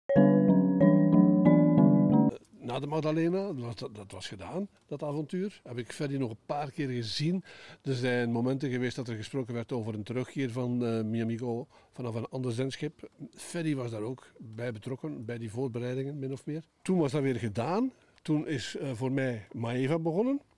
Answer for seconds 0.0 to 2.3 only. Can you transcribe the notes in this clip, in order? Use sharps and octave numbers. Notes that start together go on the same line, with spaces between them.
C#5
D3 G3 B3 D4 B4
F#3 C#4
E3 G3 D4 C#5
F#3 A3 D4
E3 B3 D4 D5
D3 G3 B3 D4
D3 A3 C#4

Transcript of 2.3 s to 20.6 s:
na de Magdalena, dat, was- dat was gedaan, dat avontuur, heb ik Ferry nog een paar keer gezien. Er zijn momenten geweest dat er gesproken werd over een terugkeer van eh Miamigo vanaf een ander zendschip. Ferry was daar ook bij betrokken, bij die voorbereidingen, min of meer. Toen was dat weer gedaan. Toen is eh, voor mij Maeva begonnen.